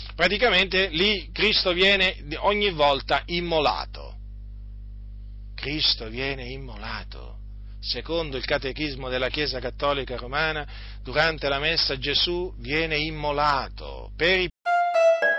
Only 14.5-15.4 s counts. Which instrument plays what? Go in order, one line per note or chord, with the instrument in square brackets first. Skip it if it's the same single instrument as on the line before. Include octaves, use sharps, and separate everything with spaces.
[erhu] F5
E5
[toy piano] D5